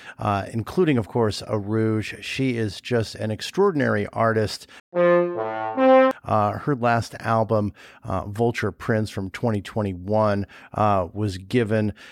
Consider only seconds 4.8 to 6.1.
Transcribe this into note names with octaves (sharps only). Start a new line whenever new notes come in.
F3
A2
C4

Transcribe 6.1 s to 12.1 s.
Uh, her last album, uh, Vulture Prince from 2021, uh, was given